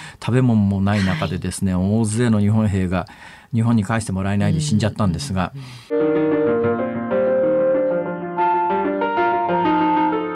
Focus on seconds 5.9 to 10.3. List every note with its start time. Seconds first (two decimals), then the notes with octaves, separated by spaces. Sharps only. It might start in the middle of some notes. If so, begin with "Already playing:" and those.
Already playing: D4 A#4
6.00 D#3
6.15 D#3
6.32 D4
6.47 A#2
6.63 A#2
6.79 C4
6.94 A#2
7.10 G3 C5
7.27 C4
7.43 D#3
7.58 G3
7.74 D4
7.91 F3
8.06 F3
8.22 F4
8.37 F4 A5
8.54 F4
8.70 G3
8.85 D4
9.01 A#4 A#5
9.17 F4
9.32 F4
9.48 F3 A#5
9.64 D#4 A5
9.81 D#4
9.96 D#4
10.12 A4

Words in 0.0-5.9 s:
食べ物もない中でですね、はい、大勢の日本兵が日本に返してもらえないで死んじゃったんですが、